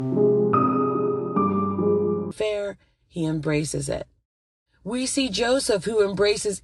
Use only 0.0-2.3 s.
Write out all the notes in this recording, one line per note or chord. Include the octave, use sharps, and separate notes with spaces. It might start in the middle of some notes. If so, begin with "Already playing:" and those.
Already playing: C3
F3 G#3
C3 D#6
F3 G#3
G2 D6
F3 G#3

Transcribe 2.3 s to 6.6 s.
fair, he embraces it. We see Joseph who embraces